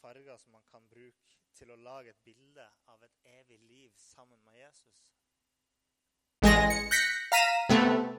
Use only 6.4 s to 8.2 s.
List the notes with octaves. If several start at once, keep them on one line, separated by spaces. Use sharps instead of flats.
A1 G#3 G#4 A#6
C#7
F#6 G6 A#6 B6 C#7
F5 A#5 B6 D#7 E7
C3 A3 B3